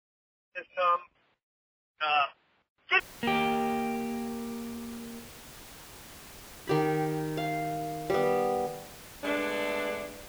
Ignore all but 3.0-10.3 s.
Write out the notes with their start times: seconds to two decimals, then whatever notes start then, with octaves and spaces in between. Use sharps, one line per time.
3.23 A#3 G4
6.67 D#3 G4 B5
7.37 F5
8.10 G3 B3
9.24 G#3 A3 B3 D4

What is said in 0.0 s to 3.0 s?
system, uh, get